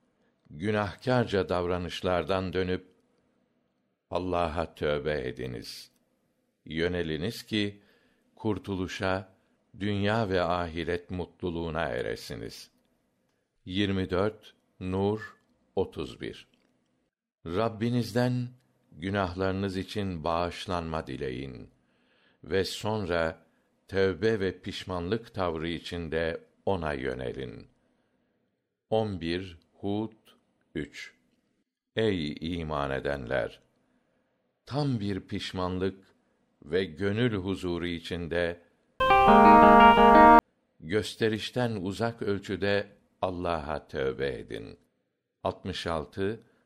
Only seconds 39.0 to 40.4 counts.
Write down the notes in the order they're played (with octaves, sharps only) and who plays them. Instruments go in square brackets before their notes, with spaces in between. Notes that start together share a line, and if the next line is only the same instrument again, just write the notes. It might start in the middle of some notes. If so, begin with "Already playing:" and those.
Already playing: [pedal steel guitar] C5
G4
[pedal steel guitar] G#3 [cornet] A#3
[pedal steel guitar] D#4
G#3
A#4
[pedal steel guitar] G#3 [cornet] A#3
[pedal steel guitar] D#4